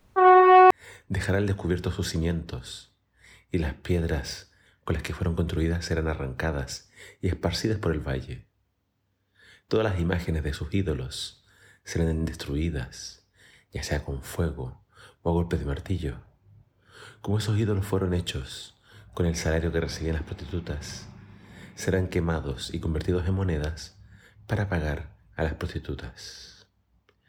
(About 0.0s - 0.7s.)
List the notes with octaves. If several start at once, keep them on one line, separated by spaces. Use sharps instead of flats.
F#4